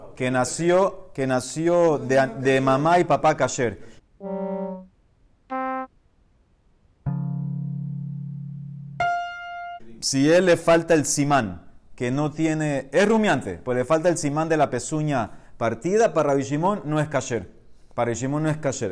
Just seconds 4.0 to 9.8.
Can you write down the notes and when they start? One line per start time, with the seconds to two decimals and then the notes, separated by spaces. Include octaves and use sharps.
4.22 F#3 G3
5.51 C4
7.06 C#3 F3
9.00 F5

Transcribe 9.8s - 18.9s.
Si él le falta el simán, que no tiene, es rumiante, pues le falta el simán de la pezuña partida, para Rabbi Shimon no es kasher. Para Rabbi Shimon no es kasher.